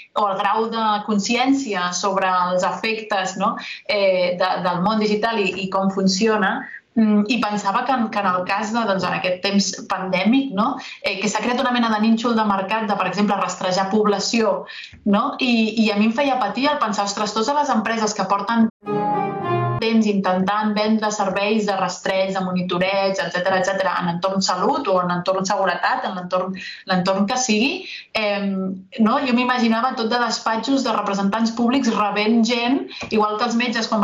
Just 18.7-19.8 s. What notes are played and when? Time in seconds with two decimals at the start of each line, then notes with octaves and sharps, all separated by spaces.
18.86 D3 F3 G#3 G#4
19.14 G4
19.43 B2 G#3 F4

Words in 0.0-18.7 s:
o el grau de consciència sobre els efectes no? eh, de, del món digital i, i com funciona, I pensava que en, que en el cas de, doncs, en aquest temps pandèmic, no? eh, que s'ha creat una mena de nínxol de mercat de, per exemple, rastrejar població, no? I, i a mi em feia patir el pensar, ostres, totes les empreses que porten